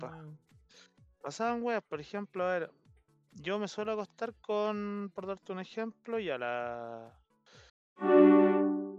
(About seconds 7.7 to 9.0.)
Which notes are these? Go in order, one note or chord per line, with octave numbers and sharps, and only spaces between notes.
G3 D4 F#4